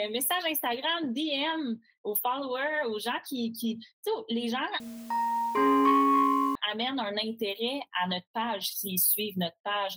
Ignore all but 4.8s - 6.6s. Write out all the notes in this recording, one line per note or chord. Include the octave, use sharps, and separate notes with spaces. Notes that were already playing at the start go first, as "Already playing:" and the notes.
Already playing: A#3
A#5
C#4 G#4 C6
C#6
C6